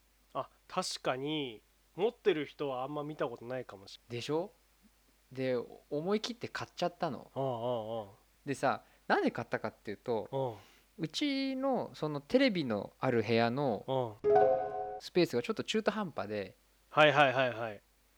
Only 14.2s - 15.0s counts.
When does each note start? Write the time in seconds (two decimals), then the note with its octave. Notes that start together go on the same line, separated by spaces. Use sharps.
14.24 G#4
14.30 E5
14.35 F#5
14.41 C5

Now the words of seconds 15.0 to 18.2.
スペースがちょっと中途半端ではいはいはいはい